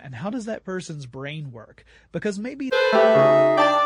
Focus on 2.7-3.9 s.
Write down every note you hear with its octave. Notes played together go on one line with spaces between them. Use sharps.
A4 B4 C5
A3 G4 E5
C#3 D#4 F#4 G#4
D4 D5 G5 A5 A6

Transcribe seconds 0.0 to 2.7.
and how does that person's brain work? Because maybe